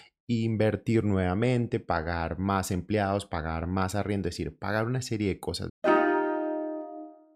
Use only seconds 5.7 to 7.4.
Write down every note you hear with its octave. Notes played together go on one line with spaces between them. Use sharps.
D#4 F4 G4 D#5